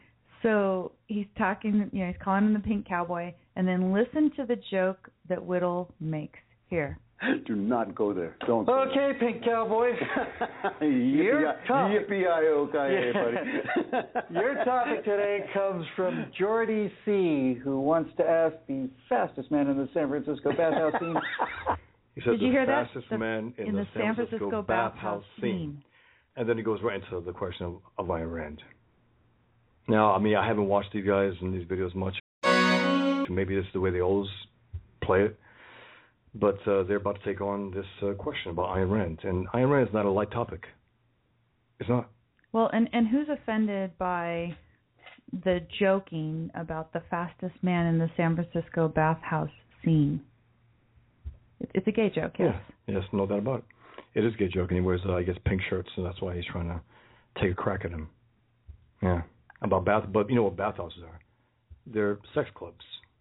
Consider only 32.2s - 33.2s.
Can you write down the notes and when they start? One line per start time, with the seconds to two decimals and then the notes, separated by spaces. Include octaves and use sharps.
32.42 F#3 B3 D#4 B4 C#5 D#5
32.78 C#4